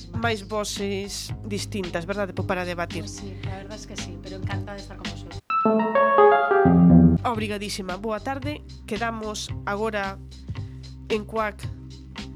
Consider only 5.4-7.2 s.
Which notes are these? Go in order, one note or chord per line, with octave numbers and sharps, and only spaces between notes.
E6
A3
A#5
C#5
G#4
F5
G4
F2
E2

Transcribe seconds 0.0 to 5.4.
máis voces distintas, verdade, po para debatir. Pues sí, a verdade es que sí, pero encantada de estar con vosotros.